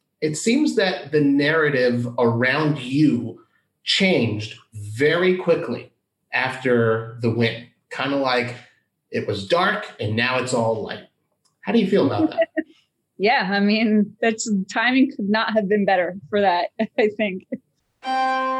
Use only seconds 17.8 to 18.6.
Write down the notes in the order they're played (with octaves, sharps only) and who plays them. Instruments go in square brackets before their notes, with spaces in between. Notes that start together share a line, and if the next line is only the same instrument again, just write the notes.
[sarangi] C4 [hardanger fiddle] G5